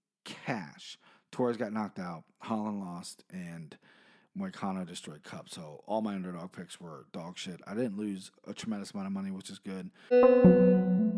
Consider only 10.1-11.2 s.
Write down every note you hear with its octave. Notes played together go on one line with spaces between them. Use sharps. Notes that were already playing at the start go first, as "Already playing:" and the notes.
Already playing: B3
C4
F#3
A3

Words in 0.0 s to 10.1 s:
cash. Torres got knocked out. Holland lost, and Moicano destroyed Cub. So all my underdog picks were dog shit. I didn't lose a tremendous amount of money, which is good.